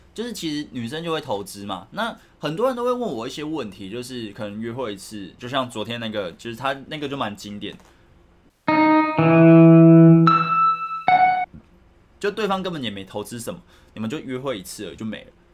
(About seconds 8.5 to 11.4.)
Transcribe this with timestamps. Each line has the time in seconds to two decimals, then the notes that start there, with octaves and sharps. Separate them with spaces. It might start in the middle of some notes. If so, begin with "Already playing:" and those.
8.68 D#4
9.19 E3
10.27 E6
11.08 F#5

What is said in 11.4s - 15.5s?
就对方根本也没投资什么，你们就约会一次了就没了，